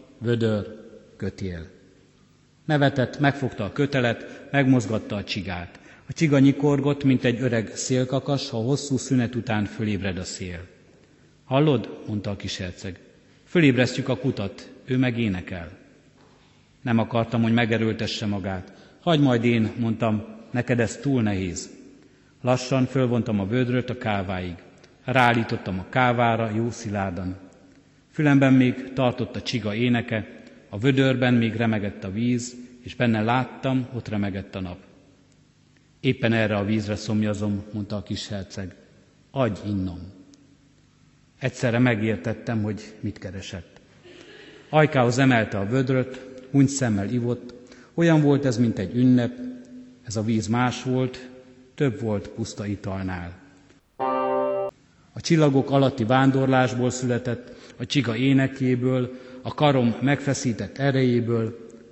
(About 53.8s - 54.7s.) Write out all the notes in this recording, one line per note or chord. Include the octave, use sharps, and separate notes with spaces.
C3 G4 D5